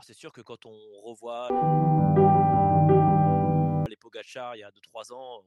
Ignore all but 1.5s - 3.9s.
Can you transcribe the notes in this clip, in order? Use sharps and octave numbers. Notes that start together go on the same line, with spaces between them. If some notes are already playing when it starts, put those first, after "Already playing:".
Already playing: B3 G4
D#3
D#3
G2
G3 G4
G3
G2
D#3
D#3 G4
G2
B3
D#3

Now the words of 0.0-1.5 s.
c'est sûr que quand on revoit